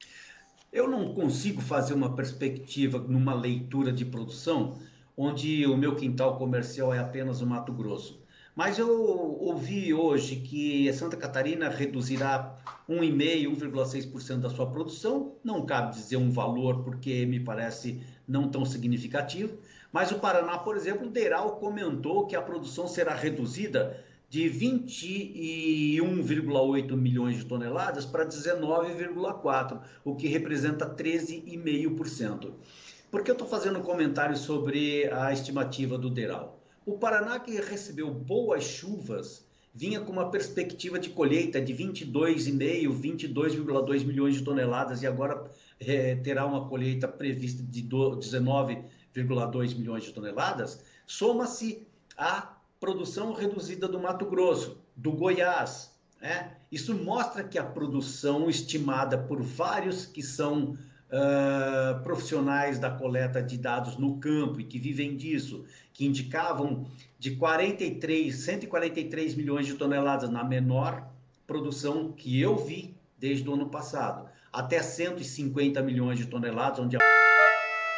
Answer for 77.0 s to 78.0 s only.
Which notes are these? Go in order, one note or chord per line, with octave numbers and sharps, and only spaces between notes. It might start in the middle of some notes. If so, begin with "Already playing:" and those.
Already playing: A4 F5
D#5
E5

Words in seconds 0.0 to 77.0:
Eu não consigo fazer uma perspectiva numa leitura de produção onde o meu quintal comercial é apenas o Mato Grosso. Mas eu ouvi hoje que Santa Catarina reduzirá 1,5%, 1,6% da sua produção. Não cabe dizer um valor, porque me parece não tão significativo. Mas o Paraná, por exemplo, Deral comentou que a produção será reduzida de 21,8 milhões de toneladas para 19,4, o que representa 13,5%. Por que eu estou fazendo um comentário sobre a estimativa do Deral? O Paraná, que recebeu boas chuvas, vinha com uma perspectiva de colheita de 22,5, 22,2 milhões de toneladas e agora é, terá uma colheita prevista de 19,2 milhões de toneladas, soma-se a produção reduzida do Mato Grosso, do Goiás. Né? Isso mostra que a produção estimada por vários que são uh, profissionais da coleta de dados no campo e que vivem disso, que indicavam de 43, 143 milhões de toneladas na menor produção que eu vi desde o ano passado, até 150 milhões de toneladas, onde a